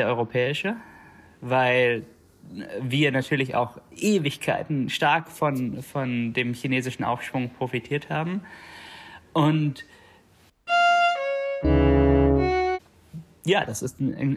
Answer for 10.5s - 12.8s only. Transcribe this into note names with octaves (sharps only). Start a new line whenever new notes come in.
F5
C#5
D2 C#3 E3 D#4
F#4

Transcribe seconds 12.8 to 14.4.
ja, das ist ein